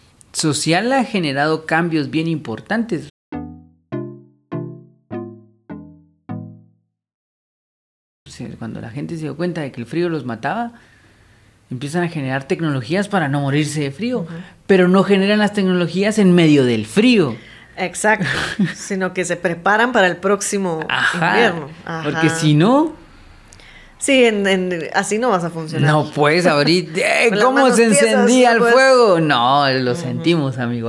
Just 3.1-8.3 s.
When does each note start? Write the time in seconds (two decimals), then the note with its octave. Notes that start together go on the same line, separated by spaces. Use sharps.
3.32 F2 E3 B3 D4
3.92 C3 G#3 D4 F4
4.52 C3 E3 A3 D4 F4
5.11 A2 G#3 B3 F4
5.70 F2 E3 G#3 D4
6.29 A2 E3 G#3 B3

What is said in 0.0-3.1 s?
social ha generado cambios bien importantes.